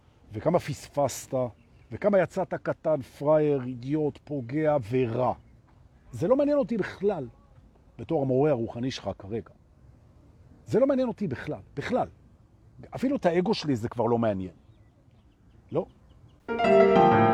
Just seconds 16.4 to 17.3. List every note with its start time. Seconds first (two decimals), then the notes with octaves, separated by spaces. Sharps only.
16.48 A#3 A#4
16.59 F5
16.64 G3 E5
16.80 A#3 E5
16.95 F3 G5
17.11 A2